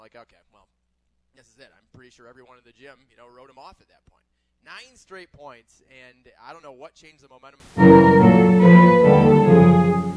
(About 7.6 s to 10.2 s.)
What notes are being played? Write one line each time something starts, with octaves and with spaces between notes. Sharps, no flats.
F#2 C#3 E3 G3 A#4
A#2 F#3 A4
A#2 F3 B4
D#2 D3 G3 A4
F#2 C#3 F3 G#4